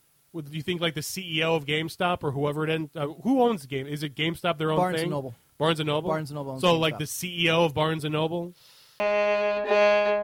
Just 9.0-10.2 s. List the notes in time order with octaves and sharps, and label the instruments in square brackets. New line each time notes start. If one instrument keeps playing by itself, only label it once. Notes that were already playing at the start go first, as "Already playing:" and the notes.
Already playing: [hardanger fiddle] G#3
G#3